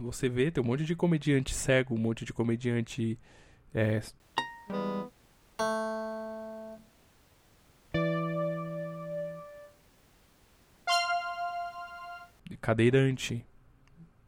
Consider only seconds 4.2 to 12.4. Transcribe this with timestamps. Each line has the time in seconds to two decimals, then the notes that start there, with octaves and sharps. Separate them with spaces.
4.38 A#5
4.70 E3 G3 G#3 B3
5.59 A3
7.94 E3 D5
10.87 F5 C6 F6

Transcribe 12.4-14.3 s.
cadeirante,